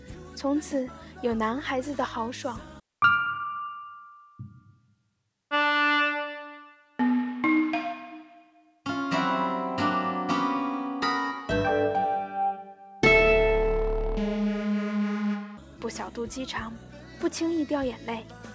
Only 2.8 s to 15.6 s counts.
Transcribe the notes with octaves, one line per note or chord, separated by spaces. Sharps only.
D6 F6
D4
B3
D#4
F5
C#4 F4
F#3 G3 C4 E4 F#4
F#3 A#3 D4
A#3 B3 C#4 G4
F#4 G#4 A#4 B5
G#1 G2 E5 G6
A4 D5 G5
G3 G5
D1 A4 E5
G#3